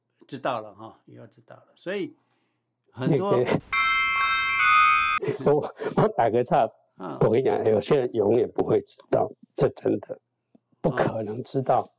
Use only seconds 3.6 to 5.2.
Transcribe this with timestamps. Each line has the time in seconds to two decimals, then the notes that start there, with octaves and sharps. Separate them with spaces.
3.73 C#6 E6 G6 C7 D7
4.16 C#6 E6 G6
4.49 D7
4.59 D#6 F#6 C#7 D#7